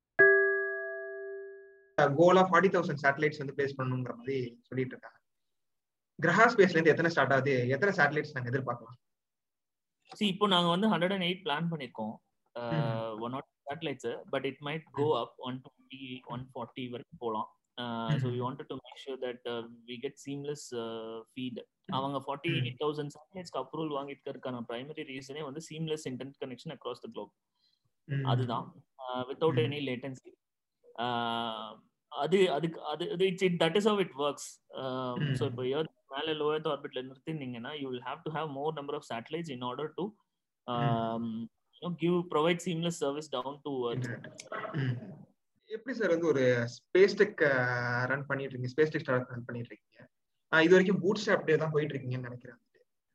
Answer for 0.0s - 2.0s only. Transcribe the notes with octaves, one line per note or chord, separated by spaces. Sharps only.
G4 E5 G#6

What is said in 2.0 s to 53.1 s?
கோலா ஃபார்ட்டி தௌசண்ட் சேட்டலைட்ஸ் வந்து பிளேஸ் பண்ணணுங்கிற மாதிரி சொல்லிட்டு இருக்காங்க. கிரகா ஸ்பேஸ்ல இருந்து எத்தனை ஸ்டார்ட் ஆகுது? எத்தனை சேட்டலைட்ஸ் நாங்க எதிர்பார்க்கலாம்? சி இப்போ நாங்க வந்து ஹண்ட்ரட் அண்ட் எயிட் பிளான் பண்ணிருக்கோம். One not satellites but it might go up one twenty one forty வரைக்கும் போகலாம் so we wanted to make sure that we get seamless feed அவங்க ஃபார்ட்டி எயிட் தௌசண்ட் சேட்டலைட்ஸ்க்கு approval வாங்கியிருக்கிறதுக்கான primary ரீசனே வந்து seamless internet connection across the globe. அதுதான். Without. Any latency அது அதுக்கு அது இது it's it that is how it works. So இப்போ எர்த் மேலே லோ எர்த் ஆர்பிட்ல நிறுத்தினீங்கன்னா you will have to have more number of satellites in order to give provide seamless service down to Earth ம். எப்படி sir வந்து ஒரு space tech run பண்ணிட்டு இருக்கீங்க space tech start run பண்ணிட்டு இருக்கீங்க இது வரைக்கும் பூட் ஸ்டாப்டே தான் போயிட்டு இருக்கீங்கன்னு நினைக்கிறேன்.